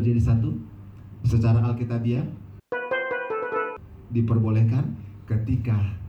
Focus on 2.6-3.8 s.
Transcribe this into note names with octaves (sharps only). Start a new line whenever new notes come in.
B4
C5
B4
A4
B4
A4
B4